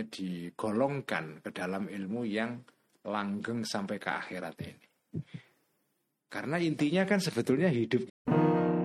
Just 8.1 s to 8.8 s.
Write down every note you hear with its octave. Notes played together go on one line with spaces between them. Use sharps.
D#3 F3 B3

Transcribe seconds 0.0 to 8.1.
digolongkan ke dalam ilmu yang langgeng sampai ke akhirat ini. Karena intinya kan sebetulnya hidup